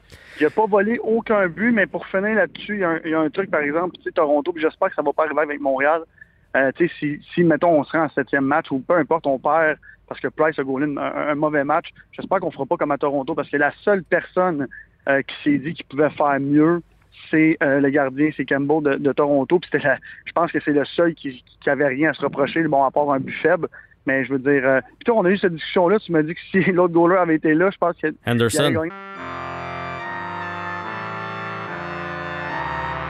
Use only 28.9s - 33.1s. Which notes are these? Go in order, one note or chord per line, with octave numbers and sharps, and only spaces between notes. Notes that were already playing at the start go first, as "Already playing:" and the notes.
Already playing: G3
F2 C3 F3 D6
G2 F3 A#5
A5
A2 E3 G3
F2 D3 F3
D2 C3 E3 A#5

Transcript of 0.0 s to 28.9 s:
Il n'a pas volé aucun but, mais pour finir là-dessus, il y, a un- truc, par exemple, tu sais, Toronto, puis j'espère que ça va pas arriver avec Montréal. Euh, tu sais, si, si, mettons, on se rend en septième match ou peu importe, on perd parce que Price a goalé un, un mauvais match, j'espère qu'on fera pas comme à Toronto parce que la seule personne euh, qui s'est dit qu'il pouvait faire mieux, c'est euh, le gardien, c'est Campbell de, Toronto. Puis je pense que c'est le seul qui, qui avait rien à se reprocher, bon, à part un but faible. Mais je veux dire, euh, puis toi, on a eu cette discussion-là. Tu m'as dit que si l'autre goaler avait été là, je pense qu'il avait gagné